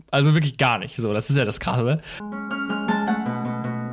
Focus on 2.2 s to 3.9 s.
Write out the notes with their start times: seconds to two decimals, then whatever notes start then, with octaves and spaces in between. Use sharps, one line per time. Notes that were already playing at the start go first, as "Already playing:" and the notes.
Already playing: G#3
2.32 C#4
2.50 C#4 F6
2.69 G#3 F6
2.88 G#3 A5
3.07 A3 F#5
3.26 B2
3.45 B2
3.64 B2